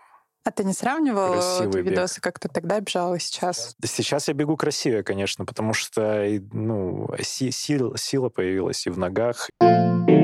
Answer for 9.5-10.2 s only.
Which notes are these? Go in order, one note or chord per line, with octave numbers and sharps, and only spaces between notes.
A#2 F3 A3 F4
C3 D#3 F#3 A3